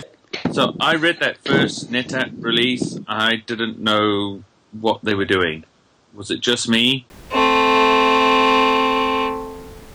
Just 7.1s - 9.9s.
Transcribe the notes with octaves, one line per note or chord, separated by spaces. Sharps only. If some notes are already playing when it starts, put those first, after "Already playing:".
A3 C4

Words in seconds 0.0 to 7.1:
So I read that first NetApp release. I didn't know what they were doing. Was it just me?